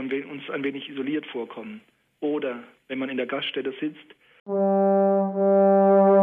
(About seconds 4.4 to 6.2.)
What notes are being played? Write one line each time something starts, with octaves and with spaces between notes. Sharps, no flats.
G3
G3